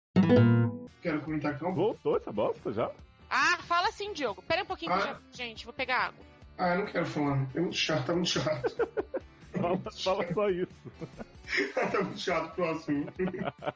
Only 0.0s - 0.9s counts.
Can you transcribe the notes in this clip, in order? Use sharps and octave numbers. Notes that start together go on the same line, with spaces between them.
F#3
E3
B3
A#2